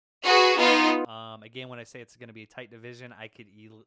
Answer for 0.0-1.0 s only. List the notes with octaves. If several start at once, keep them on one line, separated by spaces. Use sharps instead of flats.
F#4 G#4 B4
B3 D#4 F4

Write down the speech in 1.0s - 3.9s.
Um, again, when I say it's going to be a tight division, I could e-